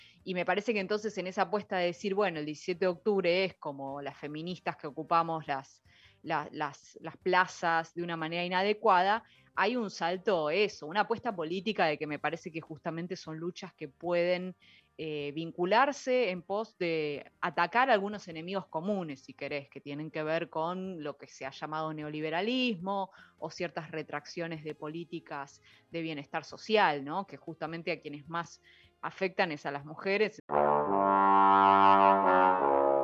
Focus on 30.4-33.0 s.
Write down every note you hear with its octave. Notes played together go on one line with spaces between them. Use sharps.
D2
G2
F#2
C#2